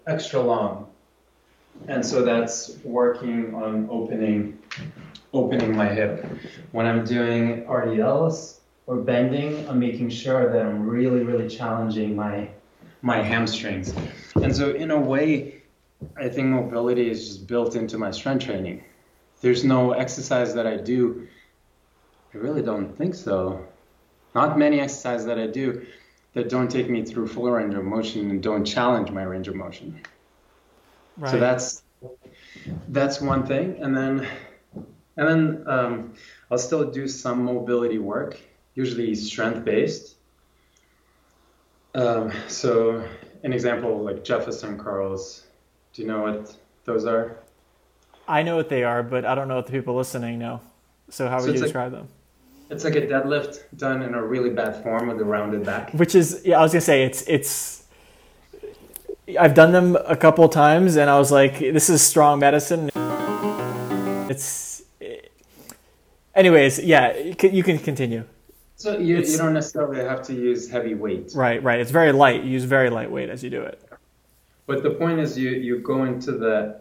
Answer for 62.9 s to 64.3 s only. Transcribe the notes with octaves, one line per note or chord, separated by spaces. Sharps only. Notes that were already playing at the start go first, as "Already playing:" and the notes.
B2 D#4
B2 D4
D#4
G#3
G#3
B2
B2
G2 B3
G3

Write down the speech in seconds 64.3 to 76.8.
It's, anyways, yeah, you can continue. So you, you don't necessarily have to use heavy weight. Right, right. It's very light. You use very light weight as you do it. But the point is, you you go into the